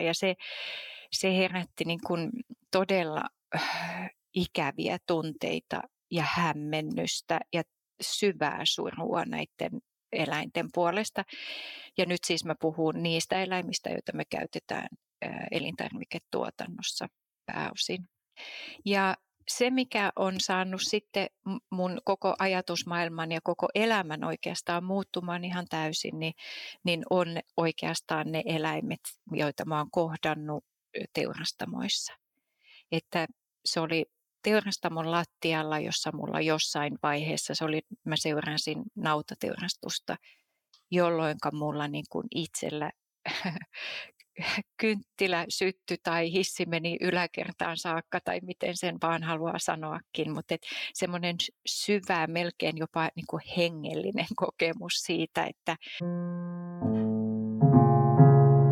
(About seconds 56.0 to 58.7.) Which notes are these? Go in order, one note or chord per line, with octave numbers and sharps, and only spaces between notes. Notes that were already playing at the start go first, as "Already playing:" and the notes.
Already playing: F3
A2
C#3
A#2
C#3